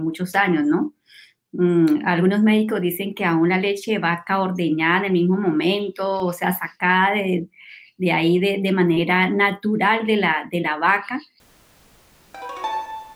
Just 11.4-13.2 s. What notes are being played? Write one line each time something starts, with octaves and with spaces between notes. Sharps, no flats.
G5
B4
C#5
F#4
A5